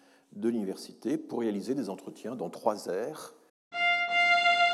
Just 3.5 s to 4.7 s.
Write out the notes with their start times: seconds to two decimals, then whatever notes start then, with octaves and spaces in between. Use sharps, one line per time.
3.74 F5
4.10 F5